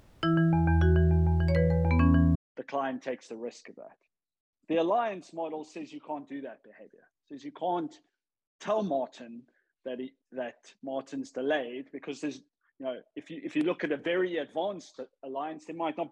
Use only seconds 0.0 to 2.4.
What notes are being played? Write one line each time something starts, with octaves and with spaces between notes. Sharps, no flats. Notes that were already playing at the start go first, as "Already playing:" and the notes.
E3 E4
E3
E2
E2
E3 F#4
E3
E2
E2
E3
C#5
E3 B4
E2 B4
E2
B3
E3 C#4
E3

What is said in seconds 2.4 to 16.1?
The client takes the risk of that. The alliance model says you can't do that behavior. Says you can't tell Martin that he, that Martin's delayed because there's you know if you if you look at a very advanced alliance, there might not